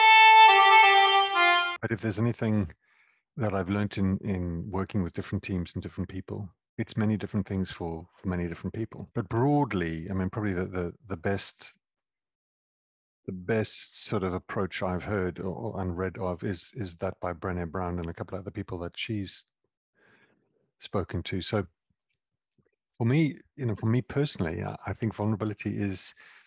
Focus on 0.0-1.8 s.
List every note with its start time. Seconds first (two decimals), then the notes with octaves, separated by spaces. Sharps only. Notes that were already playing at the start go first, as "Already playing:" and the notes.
Already playing: A4
0.48 G4
0.59 G4
0.71 A4
0.83 G4
0.94 G4
1.06 G4
1.35 F4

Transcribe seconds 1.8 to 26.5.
But if there's anything that I've learned in in working with different teams and different people, it's many different things for, for many different people. But broadly, I mean, probably the the, the best the best sort of approach I've heard or, and read of is is that by Brené Brown and a couple of other people that she's spoken to. So for me, you know, for me personally, I think vulnerability is